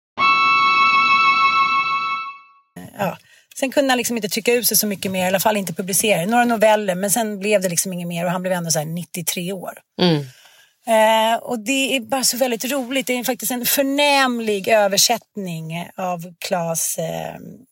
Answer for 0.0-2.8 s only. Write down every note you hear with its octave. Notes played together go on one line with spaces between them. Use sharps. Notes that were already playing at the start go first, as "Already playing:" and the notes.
C#6 E6